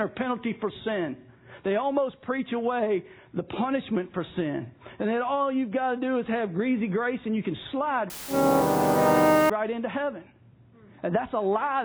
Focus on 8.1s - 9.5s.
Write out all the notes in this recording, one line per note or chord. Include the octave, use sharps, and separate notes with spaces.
E2 C3 D#3 G3 B3 C#4
D4
D#4